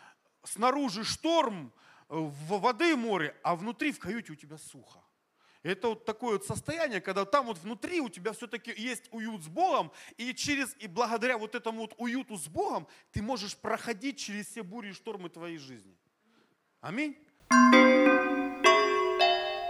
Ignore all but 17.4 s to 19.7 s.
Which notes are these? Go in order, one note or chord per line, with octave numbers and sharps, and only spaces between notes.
B3 C6 G6
D4 F#4 C5 C6 C7
C#4
F#4 G#4 E5 C#6
D#5 F5 G5